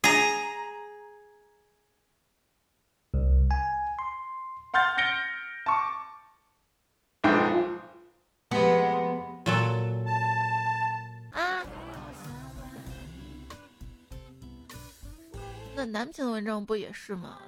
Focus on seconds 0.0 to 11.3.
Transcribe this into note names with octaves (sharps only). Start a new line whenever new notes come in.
G#4 A#5
C2
G#5
C6
F#5 C6 F6 G6 A6
A6 A#6 C#7 D7 G7
A5 C#6 D6
B1 G#2 F3 F4 G#4 G5
F2 C3 G#3 B3
A#2 F#3 A4
A5